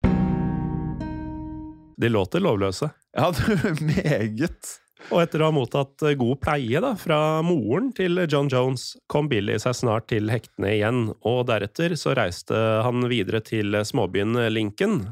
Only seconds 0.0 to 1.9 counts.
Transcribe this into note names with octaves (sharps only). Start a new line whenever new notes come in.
E1 C2 D#3 F#3 B3
D#4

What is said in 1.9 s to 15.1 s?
De låter lovløse. Ja, meget. Og etter å ha mottatt eh, god pleie da, fra moren til John Jones, kom Billy seg snart til hektene igjen, og deretter så reiste han videre til småbyen Lincoln,